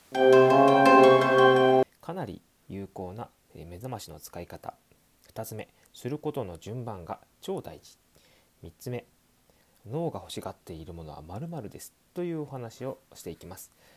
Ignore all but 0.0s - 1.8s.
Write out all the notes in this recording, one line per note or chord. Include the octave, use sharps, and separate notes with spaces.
C3 G5
C5
C#3 C5
G5
C3 C5
C#6
C3 C5
G5
G5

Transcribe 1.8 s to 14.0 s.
かなり有効な目覚ましの使い方。2つ目することの順番が超大事。3つ目 脳が欲しがっているものは〇〇ですというお話をしていきます。